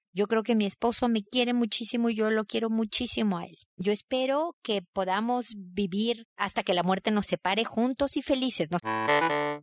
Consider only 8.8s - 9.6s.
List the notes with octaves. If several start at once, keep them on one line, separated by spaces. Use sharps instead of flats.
A2
D3
E3
D3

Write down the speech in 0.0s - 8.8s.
Yo creo que mi esposo me quiere muchísimo y yo lo quiero muchísimo a él. Yo espero que podamos vivir hasta que la muerte nos separe juntos y felices, no